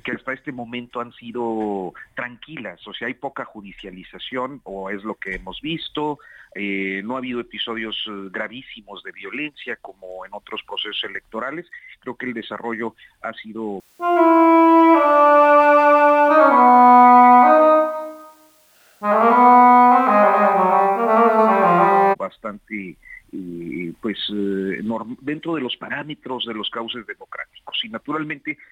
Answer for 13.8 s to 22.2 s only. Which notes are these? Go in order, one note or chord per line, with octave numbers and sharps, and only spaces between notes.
F4
E4
D4
D#4
C#4
B3
D#4
D#4
G#3
A3
A#3
B3
C4
G#3
G3
G#3
G3
F#3
G3
A#3
A3
A#3
A3
A3
G3
F3
G3